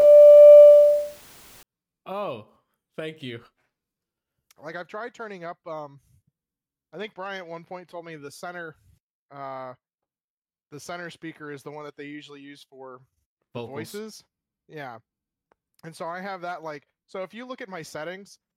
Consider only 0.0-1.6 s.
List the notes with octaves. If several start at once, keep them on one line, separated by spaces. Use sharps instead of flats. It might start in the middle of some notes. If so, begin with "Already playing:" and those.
Already playing: D5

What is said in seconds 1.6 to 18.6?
"Oh, thank you." like I've tried turning up um I think Brian at one point told me the center uh the center speaker is the one that they usually use for Vocals. voices. Yeah. And so I have that like so if you look at my settings,